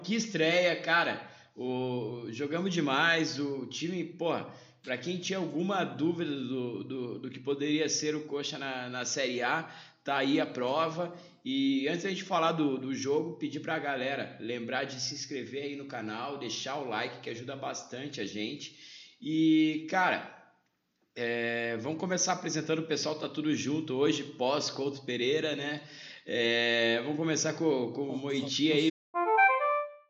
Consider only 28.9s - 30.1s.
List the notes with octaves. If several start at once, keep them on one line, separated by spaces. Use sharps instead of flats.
F4
A4
G5
C5
D5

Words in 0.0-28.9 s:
Que estreia, cara. O... Jogamos demais. O time, porra, para quem tinha alguma dúvida do, do, do, que poderia ser o Coxa na, na Série A, tá aí a prova. E antes da gente falar do, do jogo, pedir para a galera lembrar de se inscrever aí no canal, deixar o like que ajuda bastante a gente. E, cara, é, vamos começar apresentando o pessoal, tá tudo junto hoje, pós Couto Pereira, né? É, vamos começar com, com o Moitinha aí.